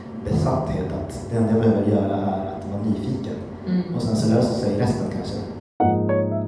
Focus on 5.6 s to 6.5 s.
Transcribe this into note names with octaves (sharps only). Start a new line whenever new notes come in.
G#2 F3 A#3 D#4 F#5
C#5
E5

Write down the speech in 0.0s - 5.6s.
besatthet. Att det enda jag behöver göra är att vara nyfiken. Mm. Och sen så löser sig resten kanske.